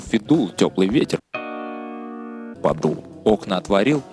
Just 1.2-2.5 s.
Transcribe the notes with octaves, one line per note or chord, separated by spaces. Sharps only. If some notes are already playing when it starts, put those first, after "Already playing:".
A#3 D4 F#4 D#5